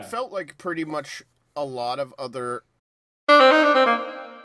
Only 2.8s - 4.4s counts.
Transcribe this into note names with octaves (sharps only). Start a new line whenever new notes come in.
D4
C4
D#4
D4
C4
A#3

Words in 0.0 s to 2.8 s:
felt like pretty much a lot of other